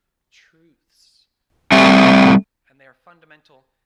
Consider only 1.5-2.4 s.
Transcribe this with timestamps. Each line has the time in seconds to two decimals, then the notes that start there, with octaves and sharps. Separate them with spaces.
1.72 G3 A3 C4 E5